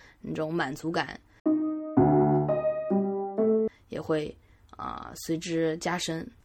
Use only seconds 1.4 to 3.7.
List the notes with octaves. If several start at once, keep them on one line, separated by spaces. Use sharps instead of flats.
D#4
D2
D#5
G3
A3